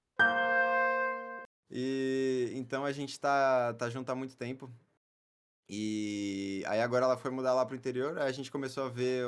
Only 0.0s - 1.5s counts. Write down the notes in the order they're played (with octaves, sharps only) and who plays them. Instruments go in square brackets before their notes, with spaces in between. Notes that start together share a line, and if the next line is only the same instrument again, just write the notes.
[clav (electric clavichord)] A#3 [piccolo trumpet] C5 [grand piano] G6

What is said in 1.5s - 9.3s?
E então a gente tá, tá junto há muito tempo. E aí agora ela foi mudar lá pro interior, aí a gente começou a ver